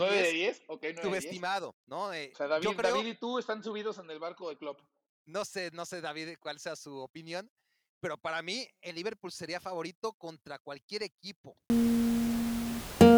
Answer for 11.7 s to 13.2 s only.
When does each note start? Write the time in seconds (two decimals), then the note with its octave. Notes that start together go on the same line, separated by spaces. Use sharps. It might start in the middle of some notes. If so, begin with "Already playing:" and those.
Already playing: A#3
13.01 A#3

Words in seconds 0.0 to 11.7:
¿Nueve de diez? Ok, subestimado, ¿no? Eh, o sea, David, David, y tú están subidos en el barco de Klopp. No sé, no sé, David, cuál sea su opinión, pero para mí el Liverpool sería favorito contra cualquier equipo,